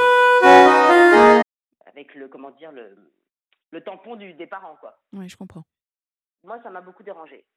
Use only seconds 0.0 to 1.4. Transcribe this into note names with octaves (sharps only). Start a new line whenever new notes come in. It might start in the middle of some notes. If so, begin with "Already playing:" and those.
Already playing: B4
C#4 F#4 B4
D#4 D#5
F4 F5
A#3 D#4 G#4 D#5